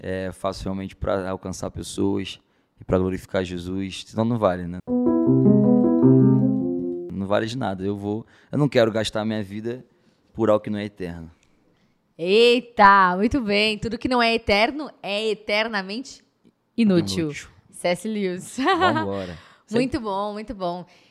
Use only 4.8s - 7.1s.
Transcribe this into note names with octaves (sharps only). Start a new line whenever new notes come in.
B3
E4
C3
G#3
B3
E4
C3
G#3
C4
F3
F3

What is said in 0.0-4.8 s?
É, faço realmente para alcançar pessoas e para glorificar Jesus. Senão não vale, né?